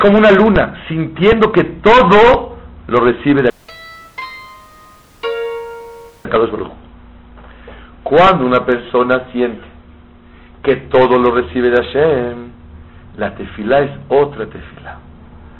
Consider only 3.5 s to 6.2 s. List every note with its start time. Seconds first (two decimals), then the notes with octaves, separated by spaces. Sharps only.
3.68 E5
4.18 D#5 C6
5.23 A#4 C#5 F5